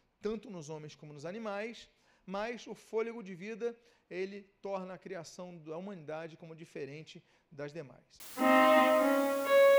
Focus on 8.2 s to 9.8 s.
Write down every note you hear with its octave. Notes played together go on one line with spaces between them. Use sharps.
C4 D#4
C#4
C#5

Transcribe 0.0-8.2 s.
tanto nos homens como nos animais, mas o fôlego de vida, ele torna a criação da humanidade como diferente das demais.